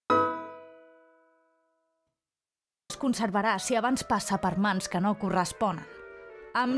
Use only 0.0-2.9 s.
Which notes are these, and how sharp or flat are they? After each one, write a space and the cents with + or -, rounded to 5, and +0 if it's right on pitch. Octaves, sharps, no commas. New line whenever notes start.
E4 -30 B4 +0 D#6 +40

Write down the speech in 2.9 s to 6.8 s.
es conservarà si abans passa per mans que no corresponen? Amb